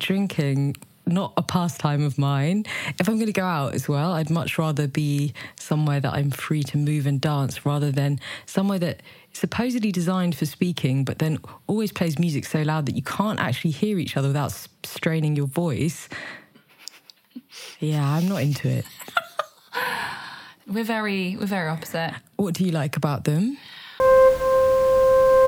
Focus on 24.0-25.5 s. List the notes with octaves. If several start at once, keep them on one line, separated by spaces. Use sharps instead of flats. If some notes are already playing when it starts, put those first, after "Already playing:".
Already playing: C5
C5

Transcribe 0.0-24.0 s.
Drinking, not a pastime of mine. If I'm going to go out as well, I'd much rather be somewhere that I'm free to move and dance rather than somewhere that is supposedly designed for speaking, but then always plays music so loud that you can't actually hear each other without straining your voice. Yeah, I'm not into it. We're very we're very opposite. What do you like about them?